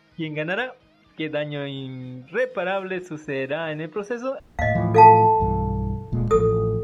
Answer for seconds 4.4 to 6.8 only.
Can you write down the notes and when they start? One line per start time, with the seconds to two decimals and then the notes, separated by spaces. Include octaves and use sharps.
4.59 D#2 A2 D#5 F5
4.75 A2 E3 F3
4.94 A4 F5 A5
5.40 B1 G2 E3
6.12 D1 A#2 G#3
6.31 A1 F3 A4 D#6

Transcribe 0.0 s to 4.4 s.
¿Quién ganará? ¿Qué daño irreparable sucederá en el proceso?